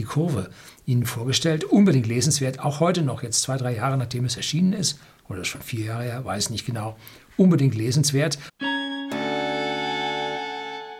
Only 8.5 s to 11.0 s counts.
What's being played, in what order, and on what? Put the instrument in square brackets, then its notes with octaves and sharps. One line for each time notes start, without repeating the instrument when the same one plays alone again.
[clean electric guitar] C#4 C#5 A#5 [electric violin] G#6
[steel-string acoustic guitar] D2 [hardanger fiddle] A4 [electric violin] F#5 G#5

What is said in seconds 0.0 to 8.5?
die Kurve Ihnen vorgestellt. Unbedingt lesenswert, auch heute noch, jetzt zwei, drei Jahre nachdem es erschienen ist, oder schon vier Jahre her, weiß nicht genau. Unbedingt lesenswert.